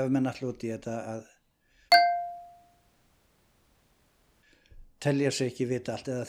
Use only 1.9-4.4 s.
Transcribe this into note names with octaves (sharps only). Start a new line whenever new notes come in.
F5 G6